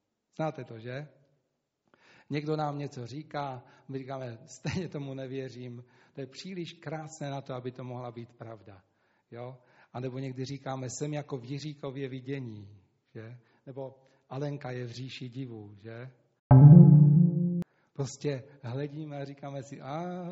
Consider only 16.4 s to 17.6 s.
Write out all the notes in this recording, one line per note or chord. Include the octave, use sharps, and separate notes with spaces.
C3
D3
F3
D3
F3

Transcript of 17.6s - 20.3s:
Prostě hledíme a říkáme si, a